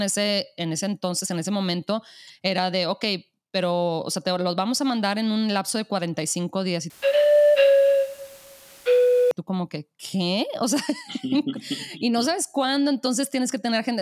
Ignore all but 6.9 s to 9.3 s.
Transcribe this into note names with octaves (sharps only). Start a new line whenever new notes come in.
C#5
D5
C#5
B4